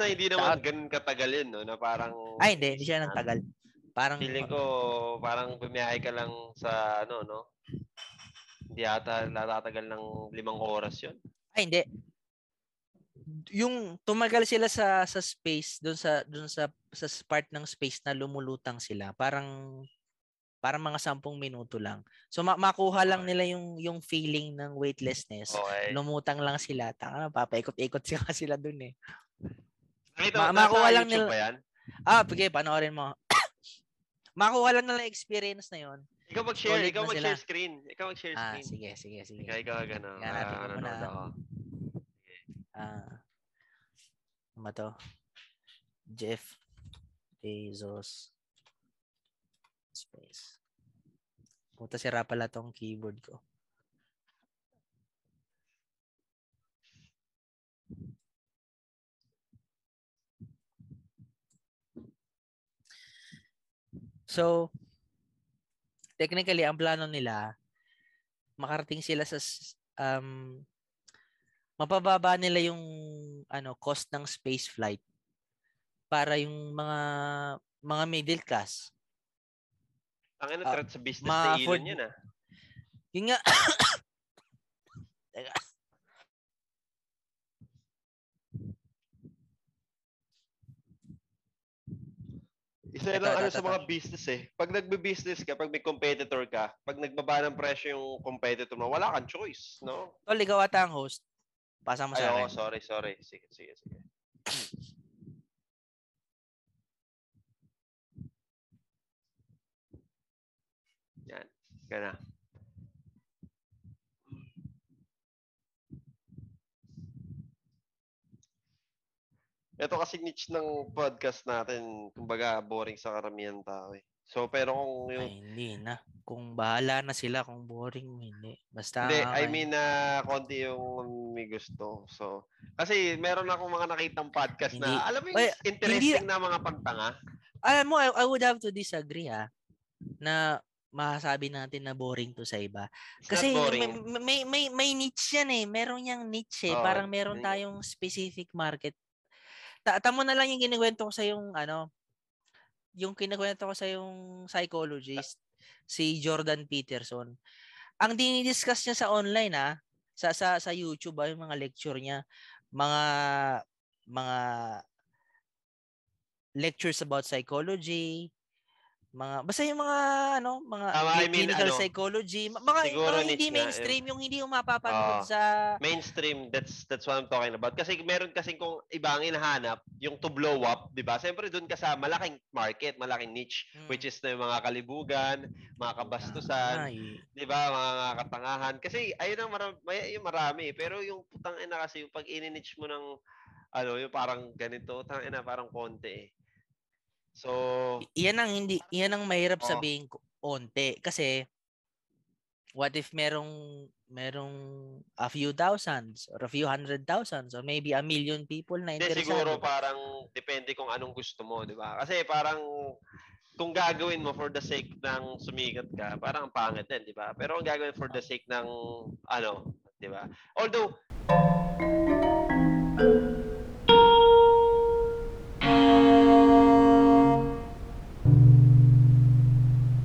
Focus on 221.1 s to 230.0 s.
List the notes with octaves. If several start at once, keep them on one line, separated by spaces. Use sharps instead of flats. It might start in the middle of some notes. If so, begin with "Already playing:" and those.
D#3 F3 C5 D5 F5 A5
E4 D#5
D4 E4 F#4 D5 E5
D#5 F5 A#5
E3 C4 D#4
A#3 B3 A4 B4 C5
A#4
C#3 A#3
B2 D3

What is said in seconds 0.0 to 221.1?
na hindi naman ganun katagal yun, no? Na parang... Ay, hindi. Hindi siya nang tagal. Parang... Feeling ko, parang bumiyahe ka lang sa ano, no? Hindi ata natatagal ng limang oras yun. Ay, hindi yung tumagal sila sa sa space doon sa doon sa sa part ng space na lumulutang sila parang parang mga sampung minuto lang. So ma- makuha lang nila yung yung feeling ng weightlessness. Okay. Lumutang lang sila. Tanga na papaikot-ikot sila sila doon eh. Ito, Ma- makuha lang nila. Ba yan? Ah, sige, panoorin mo. Makuha lang nila experience na yon. Ikaw mag-share, ikaw mag-share screen. Ikaw mag-share screen. Ah, sige, sige, sige. Ikaw, ikaw. Yan natin uh, muna. Ako. Ah, ano to? Jeff Bezos space. Puta sira pala tong keyboard ko. So, technically, ang plano nila, makarating sila sa um, mapababa nila yung ano cost ng space flight para yung mga mga middle class. Ang ano uh, threat sa business sa Elon yun ah. Yung nga Isa lang ano sa mga business eh. Pag nagbe-business ka, pag may competitor ka, pag nagbaba ng presyo yung competitor mo, wala kang choice, no? Tol, ikaw ata ang host. Pasa mo sa akin. Ay, sorry, sorry. Sige, sige, sige. Yan. Gana. Ito kasi niche ng podcast natin, kumbaga boring sa karamihan tao eh. So pero kung yung Ay, hindi na. Kung bahala na sila kung boring hindi. Basta Hindi, I mean na uh, konti yung may gusto. So kasi meron akong mga nakitang podcast hindi. na alam mo yung Ay, interesting hindi, na mga pagtanga. Alam mo, I, I would have to disagree ha na masasabi natin na boring to sa iba. Kasi may, may, may, may niche yan eh. Meron yang niche eh. Oh, Parang meron tayong specific market ta tamo na lang yung kinikwento ko sa yung ano, yung kinikwento ko sa yung psychologist, si Jordan Peterson. Ang dinidiscuss niya sa online ah, sa sa sa YouTube ah, yung mga lecture niya, mga mga lectures about psychology, mga basta yung mga ano mga um, I mean, clinical ano, psychology mga, mga hindi mainstream nga, yung hindi yung mapapanood uh, sa mainstream that's that's what I'm talking about. Kasi meron kasi kung ibang hinahanap yung to blow up di ba? Siyempre doon ka sa malaking market malaking niche hmm. which is na yung mga kalibugan mga kabastusan di ba? Mga katangahan. Kasi ayun ang marami yung marami. Pero yung putang ina kasi yung pag ini-niche mo ng ano yung parang ganito tang ina parang konti eh So, iyan ang hindi, iyan ang mahirap oh. sabihin onte kasi what if merong merong a few thousands or a few hundred thousands or maybe a million people na interesado. Hindi siguro parang depende kung anong gusto mo, di ba? Kasi parang kung gagawin mo for the sake ng sumikat ka, parang pangit din, di ba? Pero kung gagawin for the sake ng ano, di ba? Although